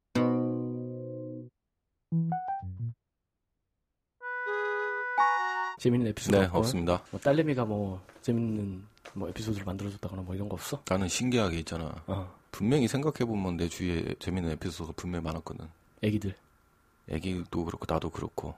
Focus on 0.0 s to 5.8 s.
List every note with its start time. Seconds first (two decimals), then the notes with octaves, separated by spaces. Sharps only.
0.15 B2 B3 D#4 C5
2.12 E3
2.32 F#5
2.48 G5
2.62 F#2
2.80 A#2
4.23 B4
4.46 G#4
5.18 G#5 A#5 C#6
5.39 F#4